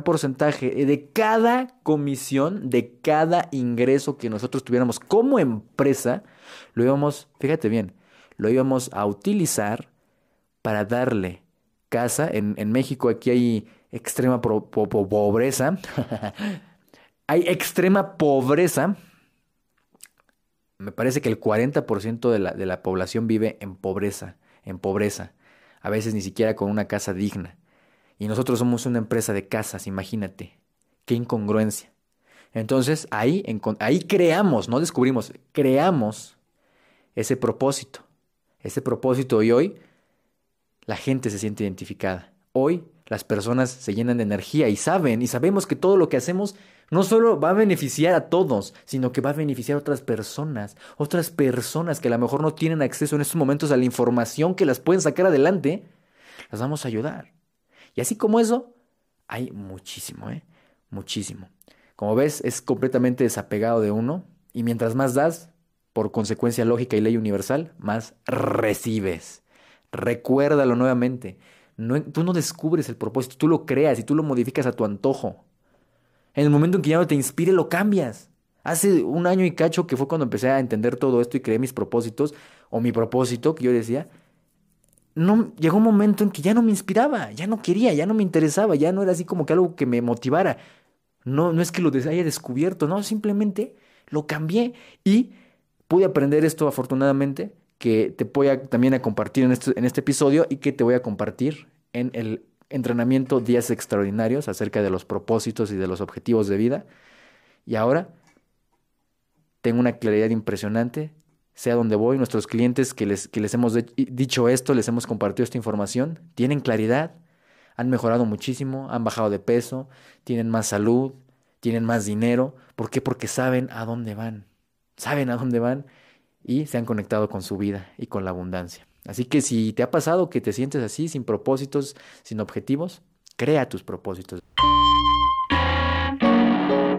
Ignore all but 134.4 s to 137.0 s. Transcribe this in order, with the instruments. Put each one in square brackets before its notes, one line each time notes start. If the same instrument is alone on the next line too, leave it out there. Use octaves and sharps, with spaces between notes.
[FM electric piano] B1 D4 [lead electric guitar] C6
[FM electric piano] E2 B5 A#6 [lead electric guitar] C#4 C5
[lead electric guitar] F#2 D3 [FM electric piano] A#3 C#5 C#6
[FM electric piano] G#4 C#5